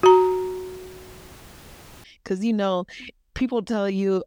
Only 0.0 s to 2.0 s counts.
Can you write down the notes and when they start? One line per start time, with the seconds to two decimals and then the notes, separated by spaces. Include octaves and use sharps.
0.03 F#4 A#5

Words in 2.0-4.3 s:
cause you know, people tell you,